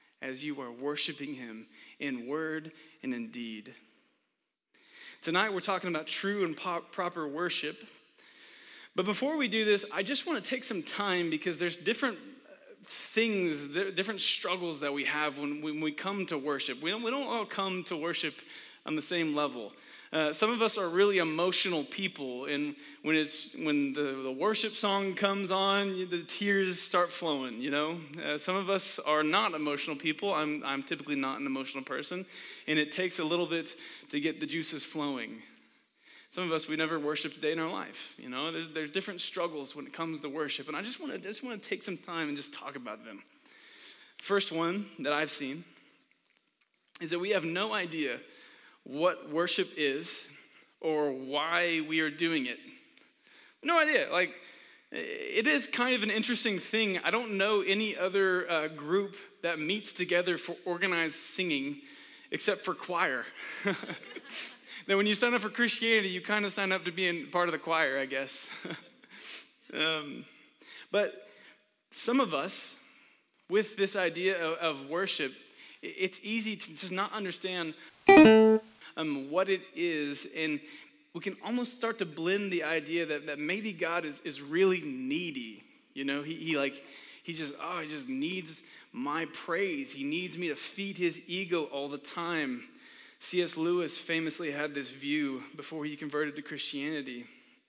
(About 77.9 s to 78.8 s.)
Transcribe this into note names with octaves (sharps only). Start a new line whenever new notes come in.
G4
D#4
A3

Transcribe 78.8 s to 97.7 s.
um, what it is. And we can almost start to blend the idea that, that maybe God is, is really needy. You know, he, he like, he just, oh, he just needs my praise. He needs me to feed his ego all the time. C.S. Lewis famously had this view before he converted to Christianity.